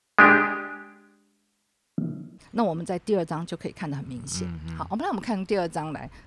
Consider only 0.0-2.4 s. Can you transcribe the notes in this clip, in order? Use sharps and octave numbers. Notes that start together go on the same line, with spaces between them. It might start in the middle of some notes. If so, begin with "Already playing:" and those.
G#3 D4 G4